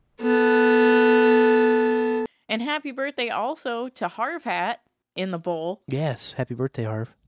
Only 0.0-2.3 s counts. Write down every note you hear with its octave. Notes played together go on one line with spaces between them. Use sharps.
B3 A4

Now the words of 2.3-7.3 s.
And happy birthday also to Harv Hat in the bowl. Yes, happy birthday, Harv.